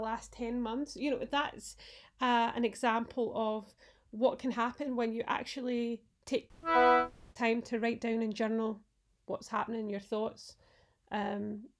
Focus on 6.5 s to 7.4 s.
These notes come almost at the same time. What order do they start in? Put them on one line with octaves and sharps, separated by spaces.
E4 B4 B3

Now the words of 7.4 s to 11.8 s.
time to write down and journal what's happening, in your thoughts. Um,